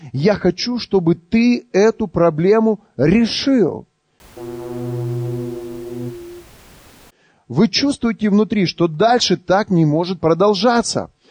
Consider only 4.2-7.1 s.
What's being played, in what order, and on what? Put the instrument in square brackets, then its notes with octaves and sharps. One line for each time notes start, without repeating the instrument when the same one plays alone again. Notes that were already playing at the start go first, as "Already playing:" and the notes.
[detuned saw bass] B2 [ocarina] F4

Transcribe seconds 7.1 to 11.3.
Вы чувствуете внутри, что дальше так не может продолжаться.